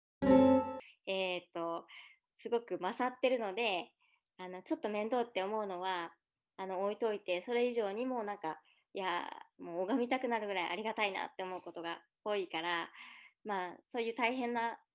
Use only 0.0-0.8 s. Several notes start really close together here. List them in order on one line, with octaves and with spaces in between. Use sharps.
C#4 C4 A4